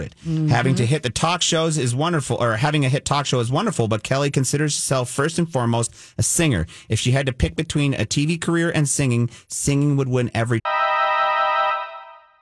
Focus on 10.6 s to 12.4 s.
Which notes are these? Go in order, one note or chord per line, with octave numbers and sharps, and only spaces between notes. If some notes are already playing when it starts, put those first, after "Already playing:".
D#5 E5 G5 A#5 B5